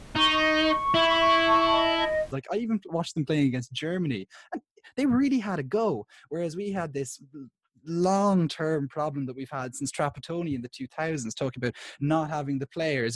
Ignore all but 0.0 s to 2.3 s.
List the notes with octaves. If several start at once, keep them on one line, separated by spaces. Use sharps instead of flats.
D#4 C#6
C#6
C#6
E4 E5
C#6
A5
D#5
D#5